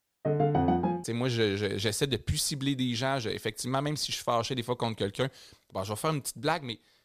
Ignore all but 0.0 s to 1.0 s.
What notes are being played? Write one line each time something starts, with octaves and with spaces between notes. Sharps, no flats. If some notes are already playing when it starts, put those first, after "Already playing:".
D3 D#5
D3 F5
F2 F#5
F3 F#5
F3 G#5